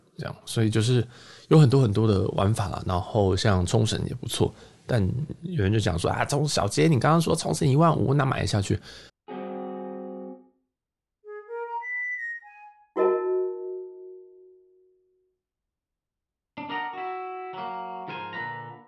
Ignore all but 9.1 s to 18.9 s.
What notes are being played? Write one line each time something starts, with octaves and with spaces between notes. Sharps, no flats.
G3 C4 F#4 G#4
G#4
A#4
A#5
B6
A#6
G#5
E4 F#4 A#4 D#5 A5
D4
D4 A#4 D5 D#5 F#5 A#5
E4 F#4
F#3 A#3
G#2 F3 A#4 C5 G#5
A#2 D3 B4 A#5